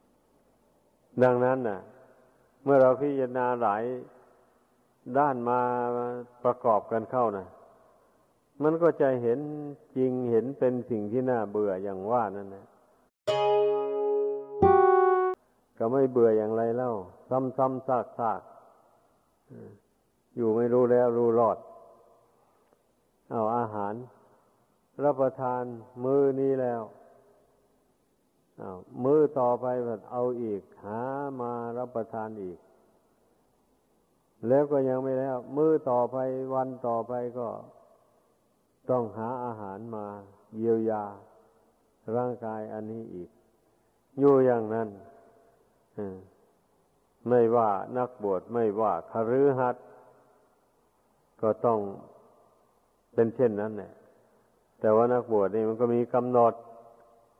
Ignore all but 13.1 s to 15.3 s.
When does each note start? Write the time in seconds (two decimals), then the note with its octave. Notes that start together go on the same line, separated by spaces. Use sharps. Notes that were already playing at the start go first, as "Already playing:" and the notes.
13.27 C#3 G#4 D#5
14.62 F#4 G4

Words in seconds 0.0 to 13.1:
ดังนั้นน่ะเมื่อเราพิจารณาหลายด้านมาประกอบกันเข้านะมันก็จะเห็นจริงเห็นเป็นสิ่งที่น่าเบื่ออย่างว่านั่นนะ